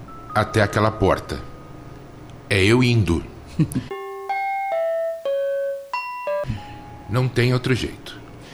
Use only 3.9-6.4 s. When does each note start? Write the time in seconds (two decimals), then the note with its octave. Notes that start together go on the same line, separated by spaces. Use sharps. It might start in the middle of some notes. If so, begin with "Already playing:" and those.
3.91 G4
4.29 G5
4.72 E5
5.25 C#5
5.94 B5
6.27 D5